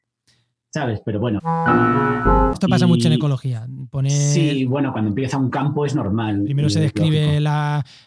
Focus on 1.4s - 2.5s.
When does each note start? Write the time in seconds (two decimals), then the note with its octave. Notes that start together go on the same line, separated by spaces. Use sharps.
1.43 E3
1.66 A#1 B2 E6 F#6
1.89 C#3
2.25 G1 C3 F3 G#4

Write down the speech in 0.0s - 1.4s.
¿Sabes? Pero bueno.